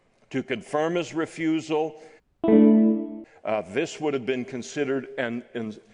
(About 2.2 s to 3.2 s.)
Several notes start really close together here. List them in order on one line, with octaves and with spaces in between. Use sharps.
E4 A3 D4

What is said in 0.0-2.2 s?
to confirm his refusal.